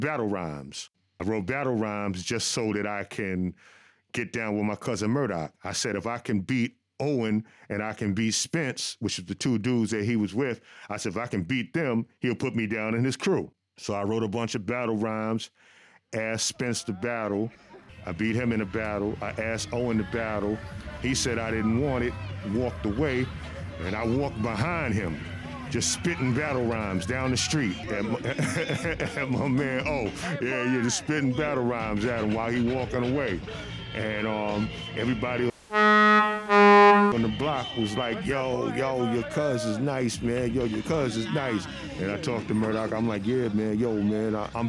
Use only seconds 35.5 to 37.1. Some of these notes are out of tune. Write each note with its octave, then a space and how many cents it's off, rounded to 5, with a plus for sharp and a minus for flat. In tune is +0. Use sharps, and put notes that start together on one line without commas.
G#3 +30
G#3 -30